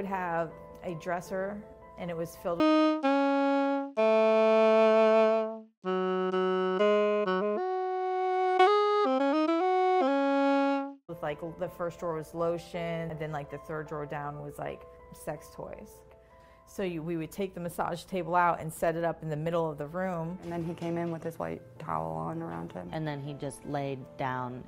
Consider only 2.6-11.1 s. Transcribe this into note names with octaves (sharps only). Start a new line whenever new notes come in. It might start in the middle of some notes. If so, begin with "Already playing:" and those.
Already playing: D#4
C#4
A3
F#3
F#3
G#3
F#3
G#3
F#4
F#4
G#4
C4
C#4
D#4
E4
F#4
C4
C#4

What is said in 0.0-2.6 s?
have a dresser, and it was filled